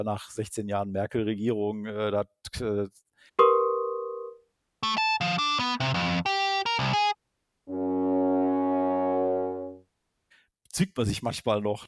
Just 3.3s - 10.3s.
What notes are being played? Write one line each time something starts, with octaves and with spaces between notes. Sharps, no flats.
G4 A#4 B4 C6 C#6 D#6
A3
A5
F3
D4
B3
C3
F2
G4
A#4
C2
G#4
F#2 C#4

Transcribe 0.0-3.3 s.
Nach 16 Jahren Merkel-Regierung, äh, das äh,